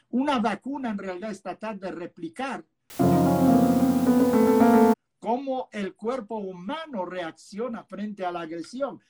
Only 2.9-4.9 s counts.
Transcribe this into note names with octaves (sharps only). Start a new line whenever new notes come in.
F#2 C#3 F3 F4
D#4
C#4
C4
A#3
B3
C4
B3
B3
A3
A3
A#3
A3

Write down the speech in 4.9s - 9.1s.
cómo el cuerpo humano reacciona frente a la agresión.